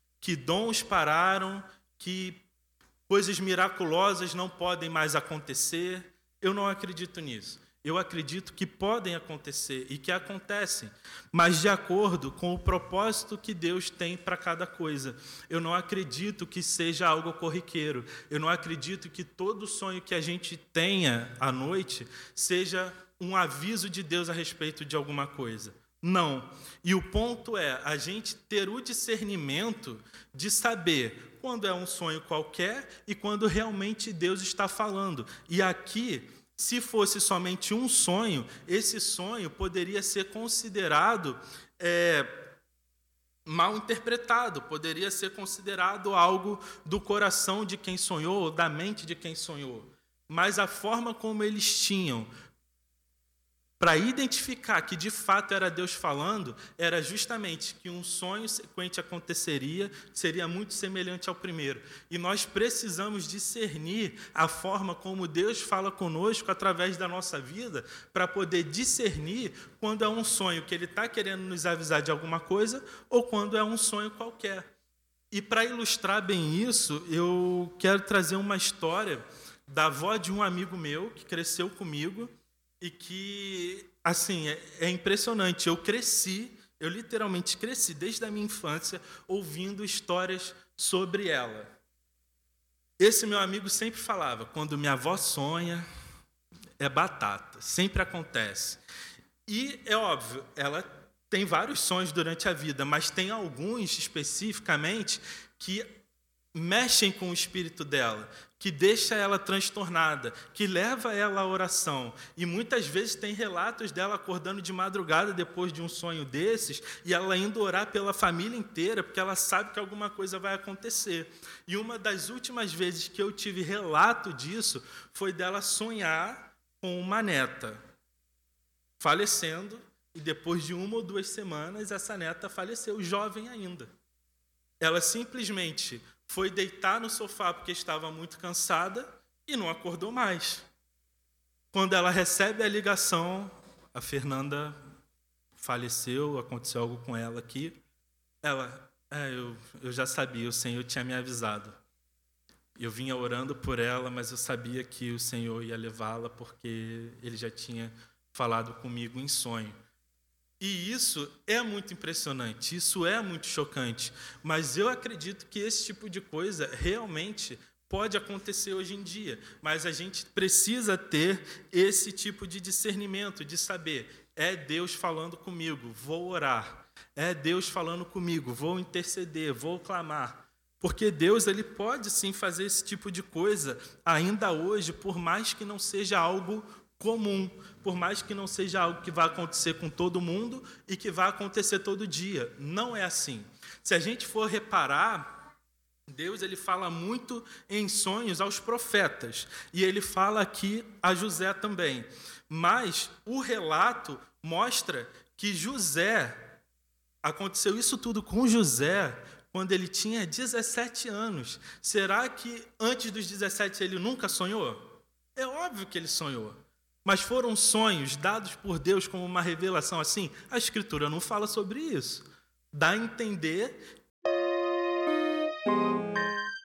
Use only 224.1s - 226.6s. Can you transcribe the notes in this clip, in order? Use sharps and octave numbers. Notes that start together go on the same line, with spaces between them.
F4 C#5 D#5
D#4
A2 F3 G#3 B3 G4 C6
C6 G6 A6 A#6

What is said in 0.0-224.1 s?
que dons pararam, que coisas miraculosas não podem mais acontecer. Eu não acredito nisso. Eu acredito que podem acontecer e que acontecem, mas de acordo com o propósito que Deus tem para cada coisa. Eu não acredito que seja algo corriqueiro. Eu não acredito que todo sonho que a gente tenha à noite seja um aviso de Deus a respeito de alguma coisa. Não. E o ponto é a gente ter o discernimento de saber quando é um sonho qualquer e quando realmente Deus está falando. E aqui se fosse somente um sonho, esse sonho poderia ser considerado é, mal interpretado, poderia ser considerado algo do coração de quem sonhou, ou da mente de quem sonhou. Mas a forma como eles tinham para identificar que de fato era Deus falando, era justamente que um sonho sequente aconteceria, seria muito semelhante ao primeiro. E nós precisamos discernir a forma como Deus fala conosco através da nossa vida, para poder discernir quando é um sonho que Ele está querendo nos avisar de alguma coisa ou quando é um sonho qualquer. E para ilustrar bem isso, eu quero trazer uma história da avó de um amigo meu que cresceu comigo e que, assim, é, é impressionante. Eu cresci, eu literalmente cresci desde a minha infância ouvindo histórias sobre ela. Esse meu amigo sempre falava: quando minha avó sonha, é batata, sempre acontece. E é óbvio, ela tem vários sonhos durante a vida, mas tem alguns especificamente que mexem com o espírito dela, que deixa ela transtornada, que leva ela à oração. E muitas vezes tem relatos dela acordando de madrugada depois de um sonho desses e ela indo orar pela família inteira, porque ela sabe que alguma coisa vai acontecer. E uma das últimas vezes que eu tive relato disso foi dela sonhar com uma neta falecendo e depois de uma ou duas semanas essa neta faleceu, jovem ainda. Ela simplesmente foi deitar no sofá porque estava muito cansada e não acordou mais. Quando ela recebe a ligação, a Fernanda faleceu, aconteceu algo com ela aqui. Ela, é, eu, eu já sabia, o Senhor tinha me avisado. Eu vinha orando por ela, mas eu sabia que o Senhor ia levá-la porque ele já tinha falado comigo em sonho. E isso é muito impressionante, isso é muito chocante, mas eu acredito que esse tipo de coisa realmente pode acontecer hoje em dia, mas a gente precisa ter esse tipo de discernimento, de saber, é Deus falando comigo, vou orar. É Deus falando comigo, vou interceder, vou clamar. Porque Deus ele pode sim fazer esse tipo de coisa ainda hoje, por mais que não seja algo comum, por mais que não seja algo que vai acontecer com todo mundo e que vai acontecer todo dia. Não é assim. Se a gente for reparar, Deus ele fala muito em sonhos aos profetas e ele fala aqui a José também. Mas o relato mostra que José aconteceu isso tudo com José quando ele tinha 17 anos. Será que antes dos 17 ele nunca sonhou? É óbvio que ele sonhou mas foram sonhos dados por Deus como uma revelação assim? A Escritura não fala sobre isso. Dá a entender